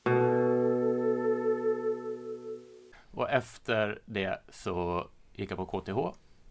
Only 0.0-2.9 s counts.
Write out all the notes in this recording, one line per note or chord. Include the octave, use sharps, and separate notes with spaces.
B2 A4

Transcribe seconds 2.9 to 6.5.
Och efter det så gick jag på KTH